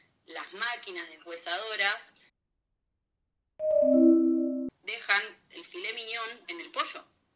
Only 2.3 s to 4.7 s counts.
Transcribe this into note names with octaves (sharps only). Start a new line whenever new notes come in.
D#5
D5
C4
E4